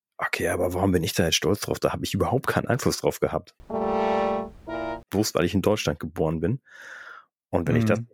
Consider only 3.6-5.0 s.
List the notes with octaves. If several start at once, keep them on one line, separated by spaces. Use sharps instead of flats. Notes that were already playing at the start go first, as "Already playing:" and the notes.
A#2 G3 A3
A#2 E4 A#4